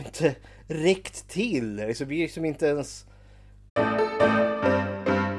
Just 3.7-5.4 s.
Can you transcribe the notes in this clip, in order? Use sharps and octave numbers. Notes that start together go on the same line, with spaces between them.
A1 A2 A3 D5
A4
A1 A2 A3 D5
G2 G3 C4
G2 G3 C4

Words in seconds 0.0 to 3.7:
inte räckt till. Liksom, vi är liksom inte ens